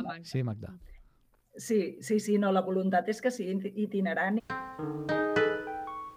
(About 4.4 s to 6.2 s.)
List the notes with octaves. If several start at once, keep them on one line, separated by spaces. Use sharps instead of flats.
C4
D3 D#3
D#4 G#4 D#5
A4 B4
G5
C#6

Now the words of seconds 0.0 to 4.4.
Magda. Sí, Magda. Sí, sí, sí, no, la voluntat és que sigui itinerant